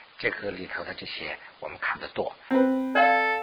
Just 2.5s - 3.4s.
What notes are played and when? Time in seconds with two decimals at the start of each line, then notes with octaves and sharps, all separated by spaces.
2.51 C4 B4
2.95 A4 D5 F5